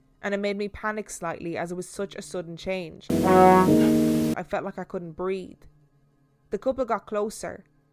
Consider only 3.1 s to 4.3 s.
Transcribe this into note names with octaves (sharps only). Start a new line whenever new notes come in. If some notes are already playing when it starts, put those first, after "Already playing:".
Already playing: F#2 E3 G#3 B3 D#4
F#3
D#2 D#3 A#3 D#4 G#4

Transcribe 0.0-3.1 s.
and it made me panic slightly as it was such a sudden change.